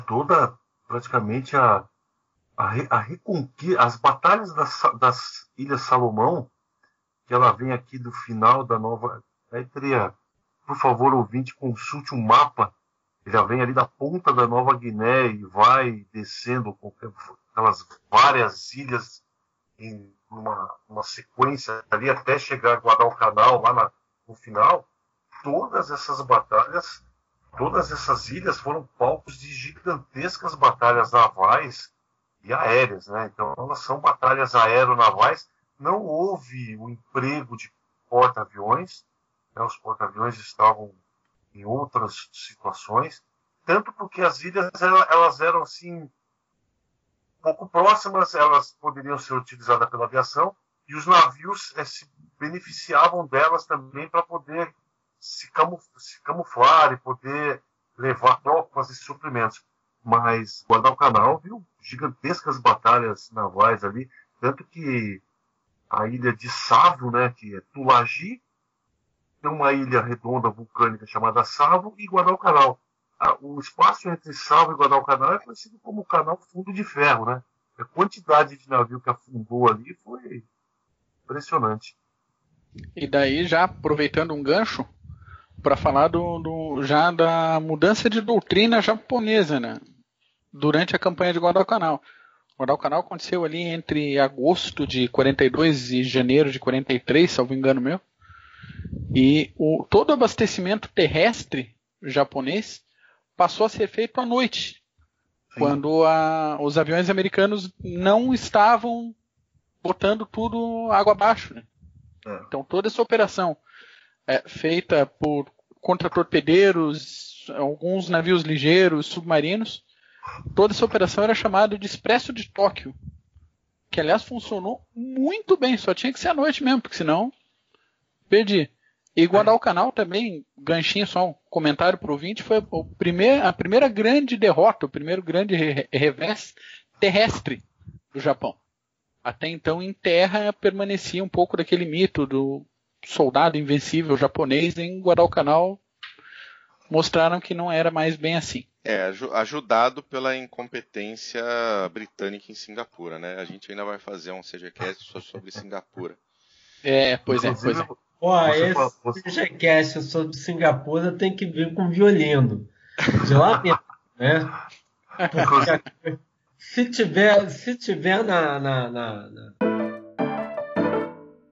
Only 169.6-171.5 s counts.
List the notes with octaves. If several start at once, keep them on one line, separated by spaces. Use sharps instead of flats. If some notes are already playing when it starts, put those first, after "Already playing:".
A2 A3 E4 B4
D5
D2 D3 A3 D4 G5
E5
D5
G1 G2 E3 A3 D4 D5
B4
A4